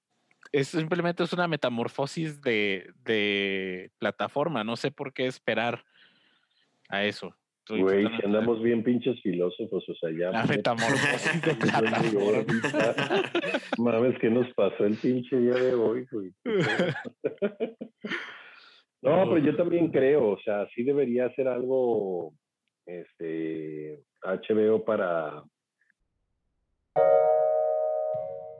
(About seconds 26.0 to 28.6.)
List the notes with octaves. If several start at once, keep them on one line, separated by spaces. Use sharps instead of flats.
A#4 C#5 D#5 F#5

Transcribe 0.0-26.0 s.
es simplemente es una metamorfosis de, de plataforma. No sé por qué esperar a eso. Güey, si andamos bien pinches filósofos, o sea, ya. La metamorfosis de plataforma. Mames, ¿qué nos pasó el pinche día de hoy, güey? No, pero yo también creo, o sea, sí debería ser algo, este, HBO para,